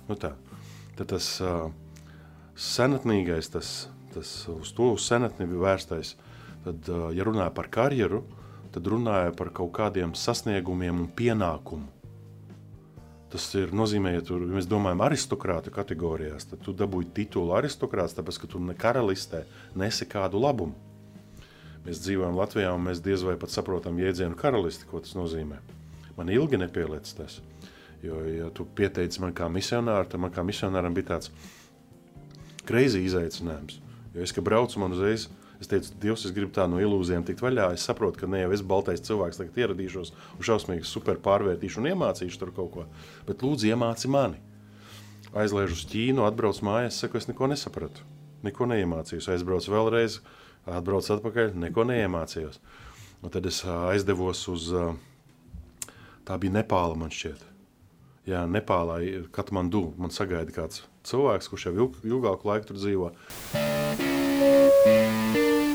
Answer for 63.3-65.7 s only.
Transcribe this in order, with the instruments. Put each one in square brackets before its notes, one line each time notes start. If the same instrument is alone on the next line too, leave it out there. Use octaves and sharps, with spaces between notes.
[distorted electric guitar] A3 D5
C#4 F4
[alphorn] C#5
[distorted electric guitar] A2
[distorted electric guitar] D4 [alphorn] A#4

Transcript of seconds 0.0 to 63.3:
Nu, tā. Tad tas uh, senatnīgais, tas, tas uz to uz senatni vērstais. Tad, uh, ja runāja par karjeru, tad runāja par kaut kādiem sasniegumiem un pienākumu. Tas ir nozīmē, ja, tur, ja mēs domājam aristokrātu kategorijās, tad tu dabūji titulu aristokrāts, tāpēc, ka tu ne karalistē nesi kādu labumu. Mēs dzīvojam Latvijā, un mēs diez vai pat saprotam jēdzienu karalisti, ko tas nozīmē. Man ilgi nepieliec tas, jo, ja tu pieteici man kā misionāru, tad man kā misionāram bija tāds kreizi izaicinājums. Jo es, ka braucu man uzreiz, Es teicu, Dievs, es gribu tā no ilūzijām tikt vaļā. Es saprotu, ka ne jau es baltais cilvēks tagad ieradīšos un šausmīgi super pārvērtīšu un iemācīšu tur kaut ko. Bet lūdzu, iemāci mani. Aizliežu uz Ķīnu, atbraucu mājās, saku, es neko nesapratu. Neko neiemācījos. Aizbraucu vēlreiz, atbraucu atpakaļ, neko neiemācījos. Un tad es aizdevos uz, tā bija Nepāla man šķiet. Jā, Nepālā Katmandu man sagaida kāds cilvēks, kurš jau ilg, ilgāku laiku tur dzīvo.